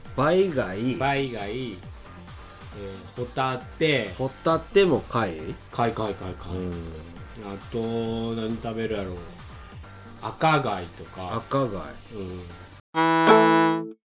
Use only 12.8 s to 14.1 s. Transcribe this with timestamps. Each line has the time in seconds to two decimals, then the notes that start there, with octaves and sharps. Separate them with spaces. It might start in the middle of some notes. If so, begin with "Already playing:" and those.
12.96 E3
13.27 A3 E4 A4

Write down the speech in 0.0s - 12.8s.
バイ貝？バイ貝、えー、ホタテ。ホタテも貝？貝貝貝貝、うん。あと何食べるやろう。赤貝とか。赤貝。うん。